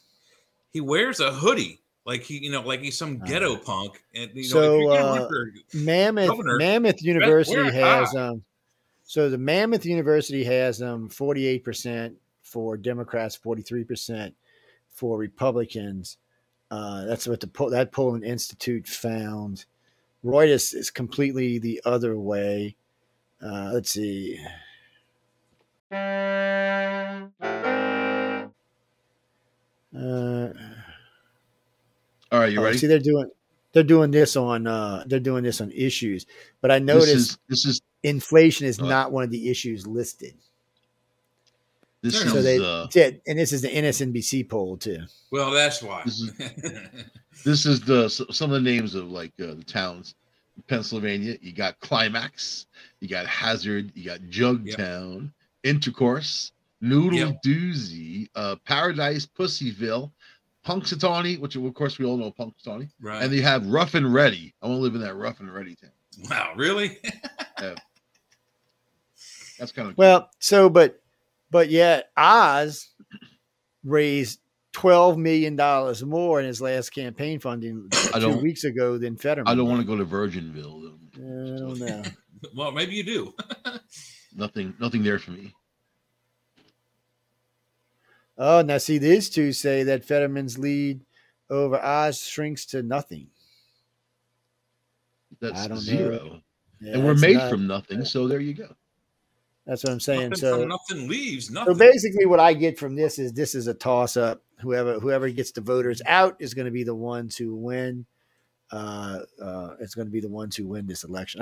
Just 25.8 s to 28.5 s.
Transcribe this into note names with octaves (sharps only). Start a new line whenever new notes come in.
G3
A2 F3 G4 F#5
G#2 G3 C4 A#4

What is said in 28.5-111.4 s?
Uh, All right, you oh, ready? see, they're doing they're doing this on uh, they're doing this on issues, but I this noticed is this is inflation is Uh, not one of the issues listed. this So is they uh, did, and this is the MSNBC poll too. well, that's why. This is- this is the some of the names of like uh, the towns in Pennsylvania. You got Climax, you got Hazard, you got Jugtown, Intercourse, Noodle Yep. Doozy, uh, Paradise, Pussyville, Punxsutawney, which of course we all know Punxsutawney, right. and you have Rough and Ready. I want to live in that Rough and Ready town. wow, really? That's kind of Well, so but but yet Oz raised twelve million dollars more in his last campaign funding I two weeks ago than Fetterman. I don't want to go to Virginville. though. I don't know. well, maybe you do. Nothing, nothing there for me. Oh, now see, these two say that Fetterman's lead over Oz shrinks to nothing. That's I don't know. zero. Yeah, and we're made not- from nothing, so there you go. That's what I'm saying. nothing, So nothing leaves. So basically, what I get from this is this is a toss up. Whoever whoever gets the voters out is going to be the ones who win. Uh, uh, it's going to be the ones who win this election.